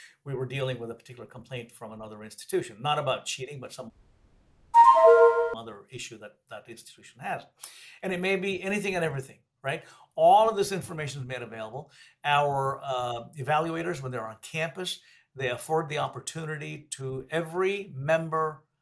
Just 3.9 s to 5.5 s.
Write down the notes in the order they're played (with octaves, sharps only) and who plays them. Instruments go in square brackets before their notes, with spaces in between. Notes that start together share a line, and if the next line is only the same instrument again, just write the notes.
[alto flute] A#5
C6
E5
A#4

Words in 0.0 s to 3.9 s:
we were dealing with a particular complaint from another institution, not about cheating, but some